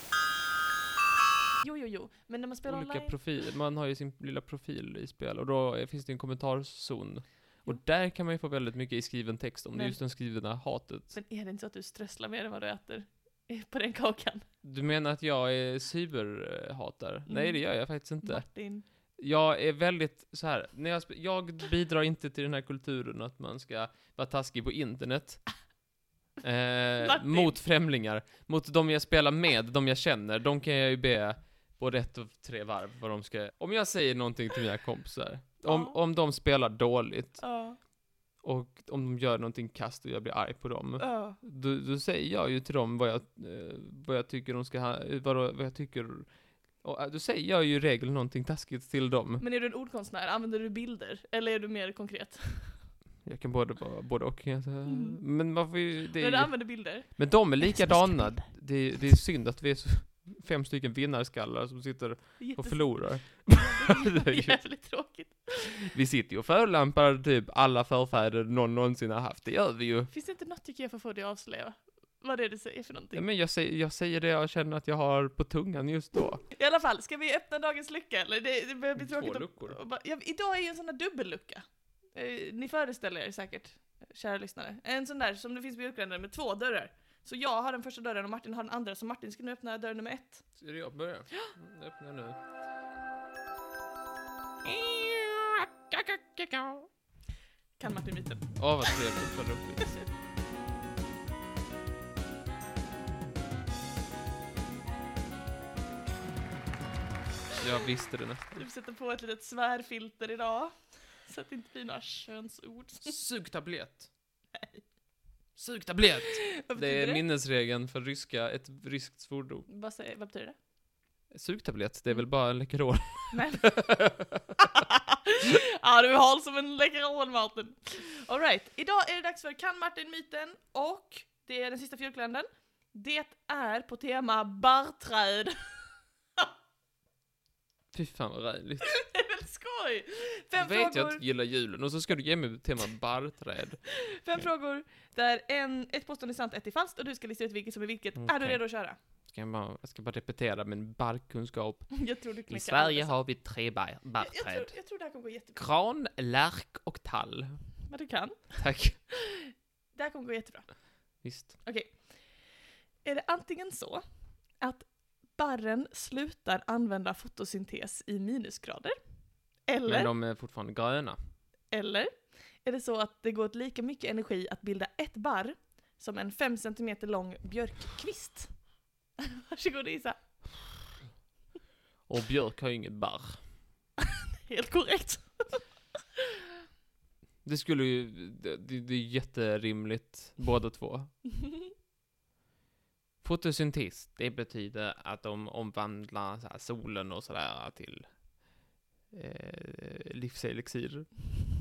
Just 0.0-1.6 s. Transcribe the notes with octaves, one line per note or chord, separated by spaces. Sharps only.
D#6 F6 G6 G#6
G#6
D6 E7
C#6 D#6 E6 G#6